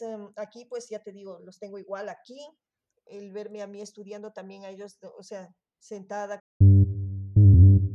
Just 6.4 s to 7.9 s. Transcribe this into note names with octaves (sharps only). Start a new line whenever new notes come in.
G2
G#2
G2
F2
G2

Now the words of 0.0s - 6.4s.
em, aquí pues ya te digo, los tengo igual aquí. El verme a mí estudiando también a ellos, o sea, sentada